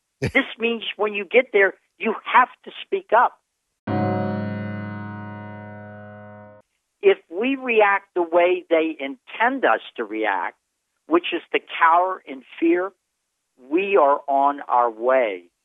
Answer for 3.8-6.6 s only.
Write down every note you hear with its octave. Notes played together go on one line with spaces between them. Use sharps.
G#2 C#3 F#3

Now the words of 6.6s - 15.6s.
If we react the way they intend us to react, which is to cower in fear, we are on our way